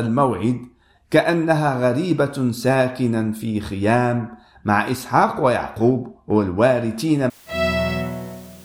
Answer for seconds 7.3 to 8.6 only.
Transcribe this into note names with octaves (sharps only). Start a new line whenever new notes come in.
E2 B2 F#3 E5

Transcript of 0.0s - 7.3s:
الموعد كأنها غريبة ساكنا في خيام مع إسحاق ويعقوب والوارثين